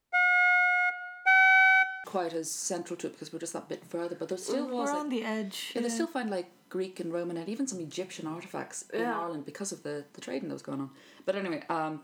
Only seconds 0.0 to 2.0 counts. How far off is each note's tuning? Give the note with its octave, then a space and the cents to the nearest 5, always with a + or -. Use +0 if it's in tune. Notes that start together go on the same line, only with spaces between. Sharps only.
F#5 -45
F#5 +45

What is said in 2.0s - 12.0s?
quite as central to it because we're just that bit further, but there still was. We're like, on the edge. Yeah, they still find like Greek and Roman and even some Egyptian artifacts in Yeah. Ireland because of the, the trading that was going on. But anyway, um,